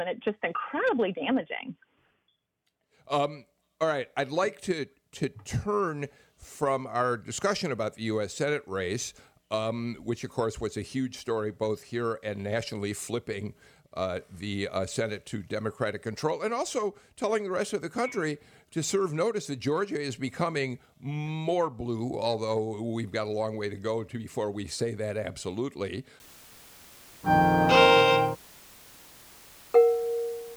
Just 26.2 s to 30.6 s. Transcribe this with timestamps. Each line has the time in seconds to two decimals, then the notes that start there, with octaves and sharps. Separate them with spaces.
27.25 A#1 F2 D#3 G5
27.69 A#4 C5
29.74 A#4 F#5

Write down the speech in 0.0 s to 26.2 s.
And it's just incredibly damaging. Um, all right, I'd like to to turn from our discussion about the U.S. Senate race, um, which of course was a huge story both here and nationally, flipping uh, the uh, Senate to Democratic control, and also telling the rest of the country to serve notice that Georgia is becoming more blue, although we've got a long way to go to before we say that absolutely.